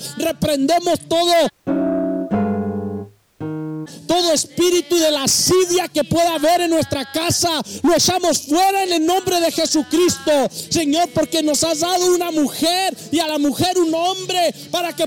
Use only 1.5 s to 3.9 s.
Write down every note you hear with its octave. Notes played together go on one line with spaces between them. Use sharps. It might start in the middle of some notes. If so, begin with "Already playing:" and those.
F#3 C#4 D#4 E4
G2 G#3 A4 B4 F5
D#3